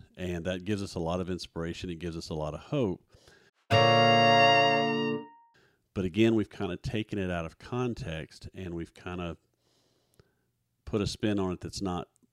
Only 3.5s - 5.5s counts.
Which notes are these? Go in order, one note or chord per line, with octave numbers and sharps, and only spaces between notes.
A#2 D3 A#3 C#5 F5 A#5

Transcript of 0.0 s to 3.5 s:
And that gives us a lot of inspiration. It gives us a lot of hope.